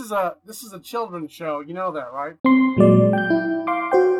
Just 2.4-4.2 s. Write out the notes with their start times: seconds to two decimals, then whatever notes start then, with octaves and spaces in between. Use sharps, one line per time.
2.45 C4 C6
2.77 A#2 F#3 G#3 D5
3.13 G5 G6
3.30 E4
3.67 F5 C6 D6
3.92 F#4 C5 G5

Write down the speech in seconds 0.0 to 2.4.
is a this is a children's show. You know that, right?